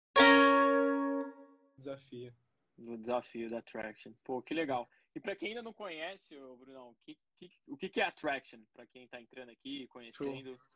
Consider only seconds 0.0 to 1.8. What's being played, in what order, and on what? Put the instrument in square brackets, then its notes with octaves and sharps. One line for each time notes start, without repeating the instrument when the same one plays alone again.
[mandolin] C#4 A#4 C#5